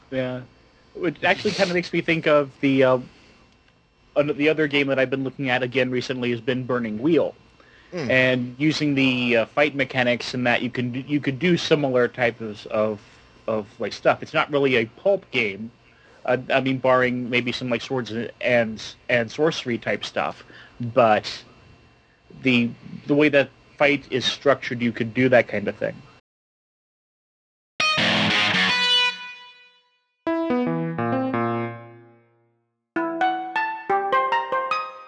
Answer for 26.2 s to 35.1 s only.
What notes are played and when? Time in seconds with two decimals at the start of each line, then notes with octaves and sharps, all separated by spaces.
27.81 D#5
27.98 E2 G#2
28.30 G#2 G#3
28.54 F#2
28.69 B4
30.27 E4
30.50 B3
30.67 E3
30.98 A#2
31.12 C4
31.33 A#2
32.96 E4
33.21 F#5
33.56 A5
33.90 G4
34.13 C5
34.32 A#5
34.52 C5
34.71 D#6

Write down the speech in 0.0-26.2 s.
Yeah, which actually kind of makes me think of the uh, the other game that I've been looking at again recently has been Burning Wheel, Hmm. and using the uh, fight mechanics and that you can do, you could do similar types of of like stuff. It's not really a pulp game. Uh, I mean, barring maybe some like swords and and, and sorcery type stuff, but the the way that fight is structured, you could do that kind of thing.